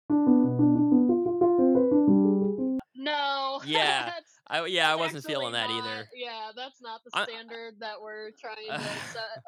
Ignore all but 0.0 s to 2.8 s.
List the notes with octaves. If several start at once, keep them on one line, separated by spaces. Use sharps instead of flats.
D4
B3
B2
D4
D4
B3
F4
F4
F4
C4
B4
D4
G3
G#4
G#4
C4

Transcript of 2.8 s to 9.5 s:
no, no. Yeah, that's, I, yeah, I wasn't feeling that not- either. yeah that's not the I- standard that we're trying to set